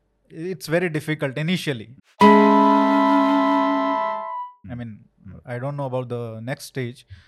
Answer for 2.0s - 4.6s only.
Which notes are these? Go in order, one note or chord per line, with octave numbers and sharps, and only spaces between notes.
G#3 C#4 E5 A5 B5 C6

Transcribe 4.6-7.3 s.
I mean i don't know about the next stage